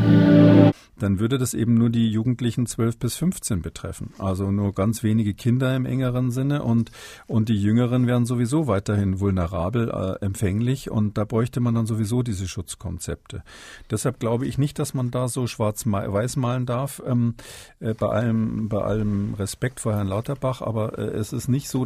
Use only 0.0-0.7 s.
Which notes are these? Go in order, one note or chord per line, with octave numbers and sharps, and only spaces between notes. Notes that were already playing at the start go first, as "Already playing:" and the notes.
Already playing: A2 E3 G3 D4
C4